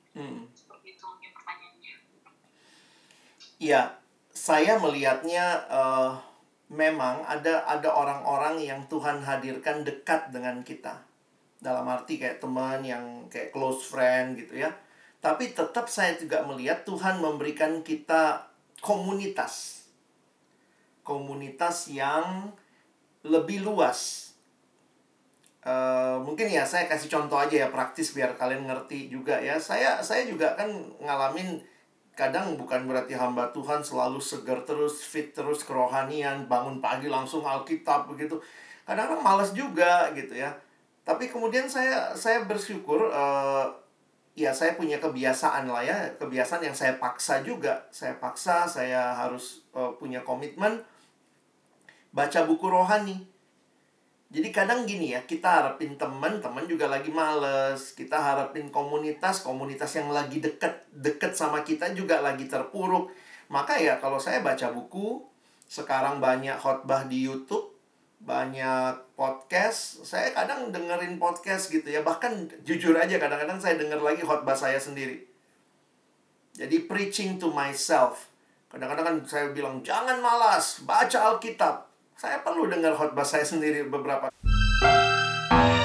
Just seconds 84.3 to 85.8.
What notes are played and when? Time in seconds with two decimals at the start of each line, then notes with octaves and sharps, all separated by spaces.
84.44 E1 G#2 E6 G6
84.82 A#2 D#3 G4 F5
85.51 E2 G#2 F3 D5 A#5 A#6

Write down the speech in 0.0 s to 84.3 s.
hmm. seperti itu mungkin pertanyaannya Ya, saya melihatnya uh, memang ada ada orang-orang yang Tuhan hadirkan dekat dengan kita. Dalam arti kayak teman yang kayak close friend gitu ya. Tapi tetap saya juga melihat Tuhan memberikan kita komunitas. Komunitas yang lebih luas. Uh, mungkin ya saya kasih contoh aja ya praktis biar kalian ngerti juga ya. Saya saya juga kan ngalamin kadang bukan berarti hamba Tuhan selalu segar terus, fit terus kerohanian, bangun pagi langsung Alkitab begitu. Kadang-kadang malas juga gitu ya. Tapi kemudian saya saya bersyukur uh, ya saya punya kebiasaan lah ya, kebiasaan yang saya paksa juga. Saya paksa, saya harus uh, punya komitmen baca buku rohani jadi kadang gini ya, kita harapin teman, teman juga lagi males. Kita harapin komunitas, komunitas yang lagi deket, deket sama kita juga lagi terpuruk. Maka ya kalau saya baca buku, sekarang banyak khotbah di YouTube, banyak podcast. Saya kadang dengerin podcast gitu ya. Bahkan jujur aja kadang-kadang saya denger lagi khotbah saya sendiri. Jadi preaching to myself. Kadang-kadang kan saya bilang, jangan malas, baca Alkitab saya perlu dengar khotbah saya sendiri beberapa